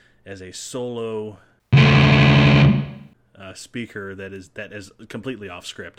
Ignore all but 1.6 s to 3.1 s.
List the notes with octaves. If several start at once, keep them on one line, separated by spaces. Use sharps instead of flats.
C#2 A3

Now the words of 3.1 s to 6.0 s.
uh, speaker that is that is completely off script.